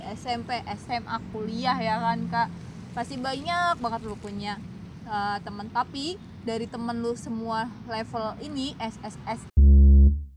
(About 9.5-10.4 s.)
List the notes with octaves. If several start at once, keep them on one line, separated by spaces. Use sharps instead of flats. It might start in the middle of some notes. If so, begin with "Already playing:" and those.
C#2